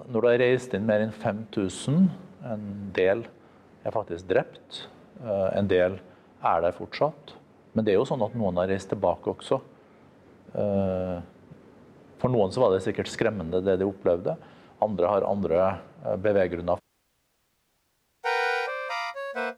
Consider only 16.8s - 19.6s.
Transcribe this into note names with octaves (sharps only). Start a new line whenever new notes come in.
A#4 B4 F#5 G5 A#5
C5 D5
F5 A#5 B5 D6 D#6
C#5
A#3 B4 C5 E5 F#5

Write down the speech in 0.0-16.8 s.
når det er reist inn mer enn 5000, en del er faktisk drept, eh, en del er der fortsatt. Men det er jo sånn at noen har reist tilbake også. For noen så var det sikkert skremmende det de opplevde. Andre har andre beveggrunner